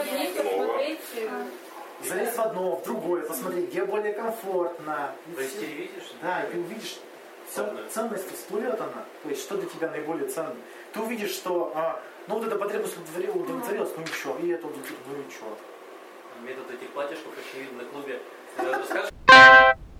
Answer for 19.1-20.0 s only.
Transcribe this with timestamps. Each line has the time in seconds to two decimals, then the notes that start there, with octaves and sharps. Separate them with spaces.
19.29 C5
19.32 G5
19.35 E5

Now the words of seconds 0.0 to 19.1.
ты посмотреть, э, залезть в одно, в другое, посмотреть, где более комфортно. И То есть всё. телевидишь? Да, и ты увидишь ценность всплывет она. То есть, что для тебя наиболее ценно. Ты увидишь, что а, ну вот эта потребность удовлетворилась, удовлетворилась, ну и что, и это удовлетворилось, ну и что. Метод этих платьишков очень видно на клубе. Расскажешь